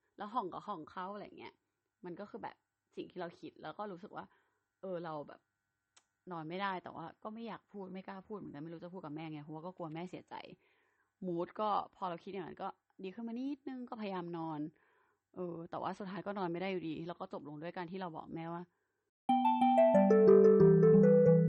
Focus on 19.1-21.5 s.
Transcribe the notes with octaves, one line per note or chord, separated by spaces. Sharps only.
B3 G5
A5
B3 G5
E5
G3 D5
A4
G3 G4
A4
E3 G4
A4
G3
B4
E3 B4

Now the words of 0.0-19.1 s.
แล้วห้องก็ห้องเขาอะไรเงี้ยมันก็คือแบบสิ่งที่เราคิดแล้วก็รู้สึกว่าเออเราแบบนอนไม่ได้แต่ว่า ก็ไม่อยากพูดไม่กล้าพูดเหมือนกันไม่รู้จะพูดกับแม่ไงเพราะว่าก็กลัวแม่เสียใจมูดก็พอเราคิดอย่างนั้นก็ดีขึ้นมานิดนึงก็พยายามนอนเออ แต่ว่าสุดท้ายก็นอนไม่ได้อยู่ดี แล้วก็จบลงด้วยการที่เราบอกแม่ว่า